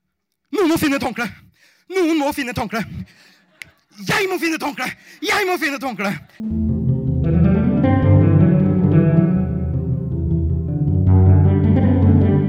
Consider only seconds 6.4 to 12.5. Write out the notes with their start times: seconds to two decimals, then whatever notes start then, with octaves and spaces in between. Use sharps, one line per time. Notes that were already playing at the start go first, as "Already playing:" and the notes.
Already playing: A3
6.50 E2
6.69 C3
6.88 C3
7.07 E2
7.24 E2 E3
7.34 F#3
7.44 C3 G3
7.54 A3
7.64 D3 B3
7.77 D4
7.83 G2 C4
8.02 G2 D3
8.21 D3 E3
8.40 D3 F#3
8.59 G2
8.66 F#3
8.79 G2 D3
8.92 E3
8.97 D3
9.16 C3 F#3
9.35 E2
9.54 E2
9.73 C3
9.93 C3
10.11 E2
10.31 E2
10.50 C3
10.68 D3
10.88 F#2
11.07 F#2
11.26 D3
11.44 D3 G3
11.64 F#2 A3
11.76 C4
11.82 F#2 B3
12.02 D3 A3
12.21 D3 G3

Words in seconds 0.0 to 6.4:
Noen må finne et håndkle! Noen må finne et håndkle! Jeg må finne et håndkle! Jeg må finne et håndkle!